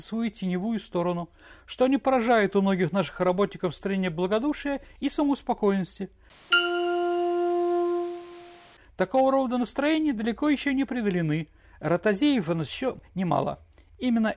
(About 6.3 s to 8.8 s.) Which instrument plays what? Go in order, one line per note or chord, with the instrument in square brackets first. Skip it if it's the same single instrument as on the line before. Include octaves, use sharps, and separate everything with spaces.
[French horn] F4 [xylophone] F6 F7 F#7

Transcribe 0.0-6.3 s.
свою теневую сторону, что они поражают у многих наших работников в стране благодушия и самоуспокоенности.